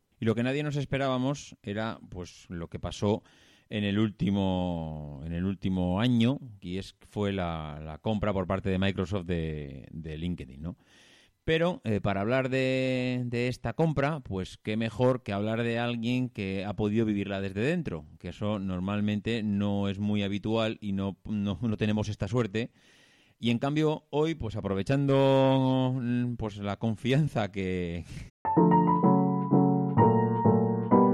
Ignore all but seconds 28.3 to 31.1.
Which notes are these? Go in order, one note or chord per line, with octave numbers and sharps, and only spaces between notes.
A5
D3 F3 A3 A#5
A#5
B5
C#3 F#3 A3 B5
C#3 F#3 A3
A#2 F#3 A3 A#5
A#2 F#3 A3
B2 G3 A#3 B5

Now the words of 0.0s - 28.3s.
Y lo que nadie nos esperábamos era pues lo que pasó en el último en el último año y es fue la, compra por parte de Microsoft de, LinkedIn, ¿no? Pero eh, para hablar de, esta compra, pues qué mejor que hablar de alguien que ha podido vivirla desde dentro, que eso normalmente no es muy habitual y no, no, no tenemos esta suerte. Y en cambio, hoy, pues aprovechando mm, pues la confianza que,